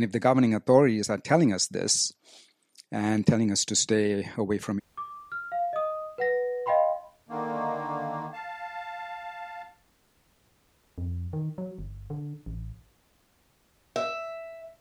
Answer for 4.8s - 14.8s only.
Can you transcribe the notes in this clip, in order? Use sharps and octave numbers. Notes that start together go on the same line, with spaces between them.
D6
F6
F5
D#5 D#6
B4 F#5 A#6
D#5 F5 G5 B5 C6
D3 D#3 A#3
F5 A5
F2
D#3
F#3
G1
D3
A1
E5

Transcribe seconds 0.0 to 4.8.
if the governing authorities are telling us this and telling us to stay away from